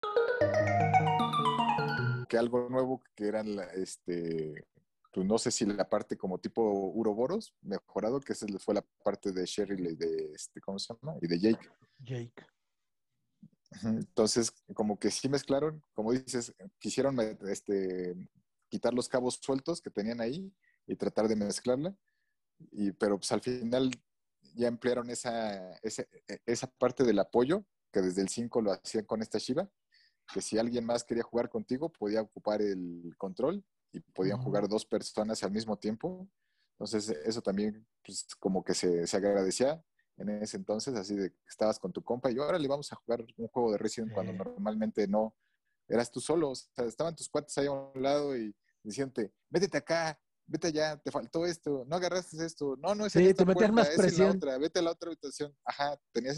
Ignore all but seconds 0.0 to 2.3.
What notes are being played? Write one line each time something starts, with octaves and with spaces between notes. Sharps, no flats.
G#4
A#4
B4
G#2 D5
D#5
G#2
F5
D#3 F#5
F#5
D#3
A#5
A#3 D6
D6
D3
B5
A#3 A#5
G#5
D3 F6
F#6
B2 F6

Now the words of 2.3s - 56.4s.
que algo nuevo que eran este pues no sé si la parte como tipo Uroboros mejorado, que esa fue la parte de Sherry y de este, ¿cómo se llama? Y de Jake. Jake. Entonces, como que sí mezclaron, como dices, quisieron este, quitar los cabos sueltos que tenían ahí y tratar de mezclarla, y, pero pues al final ya emplearon esa, esa, esa parte del apoyo, que desde el 5 lo hacían con esta Shiva, que si alguien más quería jugar contigo, podía ocupar el control y podían jugar dos personas al mismo tiempo. Entonces, eso también, pues, como que se, se agradecía en ese entonces, así de que estabas con tu compa y ahora le vamos a jugar un juego de Resident cuando normalmente no, eras tú solo, o sea, estaban tus cuates ahí a un lado y diciéndote, vete acá, vete allá, te faltó esto, no agarraste esto, no, no es sí, te metías más presión. otra, vete a la otra habitación, ajá, tenías